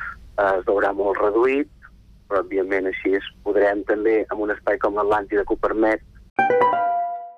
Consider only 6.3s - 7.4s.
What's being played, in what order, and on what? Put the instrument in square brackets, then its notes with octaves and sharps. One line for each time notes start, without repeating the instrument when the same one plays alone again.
[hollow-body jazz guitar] G5
B4
B5
F5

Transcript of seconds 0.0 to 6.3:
uh, es veurà molt reduït, però òbviament així es podrem també, en un espai com l'Atlàntida que ho permet,